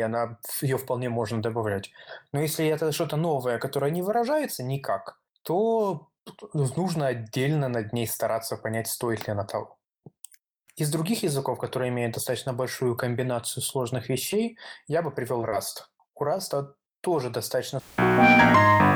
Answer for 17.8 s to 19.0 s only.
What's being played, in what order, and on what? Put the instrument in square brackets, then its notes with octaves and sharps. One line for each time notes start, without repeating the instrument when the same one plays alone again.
[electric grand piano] B1 F#4
[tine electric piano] A#3 B3 D#5 [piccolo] G5
[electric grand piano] A#1 A#5 G#6
[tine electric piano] G#2 D#5 A#6 [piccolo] A#5 [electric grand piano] C6
[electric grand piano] G1 [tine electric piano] G2 F#5 B5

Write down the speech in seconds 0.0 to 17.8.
и она, ее вполне можно добавлять. Но если это что-то новое, которое не выражается никак, то нужно отдельно над ней стараться понять, стоит ли она того. Из других языков, которые имеют достаточно большую комбинацию сложных вещей, я бы привел Rust. У Rust тоже достаточно